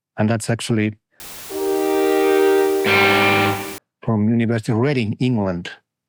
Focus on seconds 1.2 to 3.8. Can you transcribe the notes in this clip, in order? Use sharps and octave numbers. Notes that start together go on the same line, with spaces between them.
D#4 G4 A#4
G#2 G3